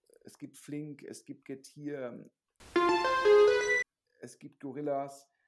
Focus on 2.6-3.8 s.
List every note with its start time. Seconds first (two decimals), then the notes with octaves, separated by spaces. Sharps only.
2.76 F4
2.89 A5
3.04 C5
3.25 G#4
3.48 B4
3.61 B6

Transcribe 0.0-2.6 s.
es gibt Flink, es gibt Getir,